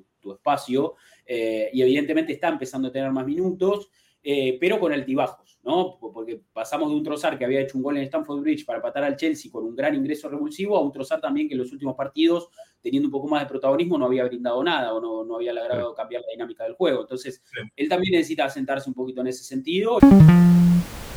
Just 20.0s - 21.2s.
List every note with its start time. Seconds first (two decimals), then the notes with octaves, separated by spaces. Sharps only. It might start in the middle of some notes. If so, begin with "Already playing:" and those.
20.03 C#4
20.11 G3
20.20 D#3
20.28 F3